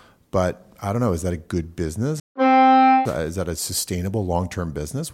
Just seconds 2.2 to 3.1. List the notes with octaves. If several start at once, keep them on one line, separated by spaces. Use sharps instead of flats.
C4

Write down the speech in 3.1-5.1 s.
Uh, Is that a sustainable long term business?